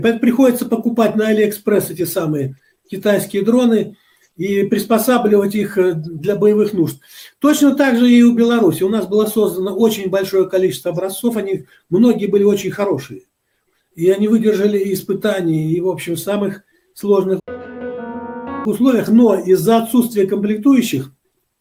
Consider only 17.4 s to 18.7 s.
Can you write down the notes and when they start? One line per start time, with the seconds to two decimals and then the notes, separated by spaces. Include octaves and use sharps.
17.48 B3
17.64 B3
17.81 B3
17.98 A#3
18.14 B3
18.47 C#4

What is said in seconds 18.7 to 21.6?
условиях. Но из-за отсутствия комплектующих